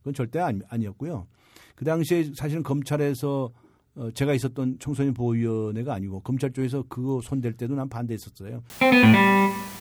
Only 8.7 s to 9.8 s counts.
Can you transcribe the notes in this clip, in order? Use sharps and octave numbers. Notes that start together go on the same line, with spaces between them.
C4
B3
A2
G3